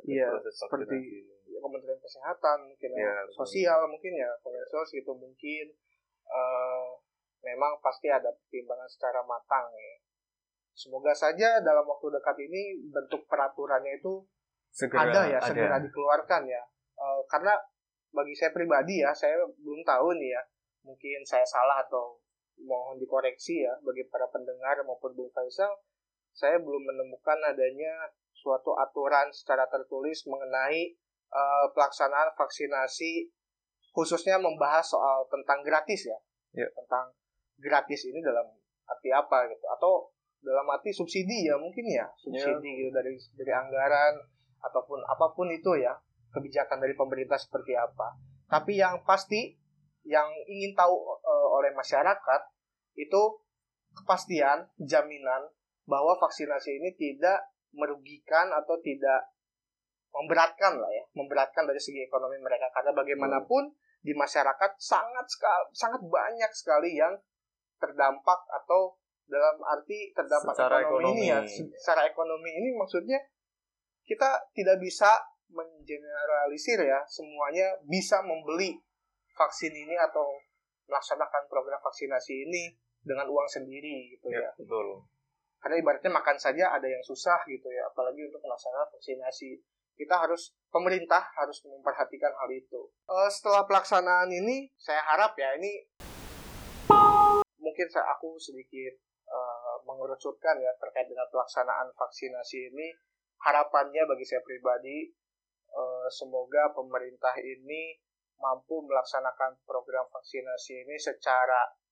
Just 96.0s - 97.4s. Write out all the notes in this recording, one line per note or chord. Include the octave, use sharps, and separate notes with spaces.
G#4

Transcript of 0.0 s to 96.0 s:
Iya, proses seperti gitu. Kementerian Kesehatan mungkin ya, Iya, betul. sosial mungkin ya, komersial gitu mungkin eh, memang pasti ada pertimbangan secara matang ya. Semoga saja dalam waktu dekat ini bentuk peraturannya itu segera ada ya, segera dikeluarkan ya. Eh, karena bagi saya pribadi ya, saya belum tahu nih ya, mungkin saya salah atau mohon dikoreksi ya bagi para pendengar maupun Bung Faisal, saya belum menemukan adanya suatu aturan secara tertulis mengenai eh, pelaksanaan vaksinasi khususnya membahas soal tentang gratis ya, Ya. tentang gratis ini dalam arti apa gitu atau dalam arti subsidi ya mungkin ya. Subsidi. Gitu dari dari anggaran ataupun apa pun itu ya. Kebijakan dari pemerintah seperti apa. Tapi yang pasti yang ingin tahu eh, oleh masyarakat itu kepastian jaminan bahwa vaksinasi ini tidak merugikan atau tidak memberatkan lah ya. Memberatkan dari segi ekonomi mereka. Karena bagaimanapun di masyarakat sangat sekali sangat banyak sekali yang terdampak atau dalam arti terdampak Secara ekonomi, ini ya ekonomi. secara ekonomi ini maksudnya kita tidak bisa mengeneralisir ya semuanya bisa membeli vaksin ini atau melaksanakan program vaksinasi ini dengan uang sendiri gitu ya Ya, betul. karena ibaratnya makan saja ada yang susah gitu ya apalagi untuk melaksanakan vaksinasi kita harus pemerintah harus memperhatikan hal itu Eh, setelah pelaksanaan ini saya harap ya ini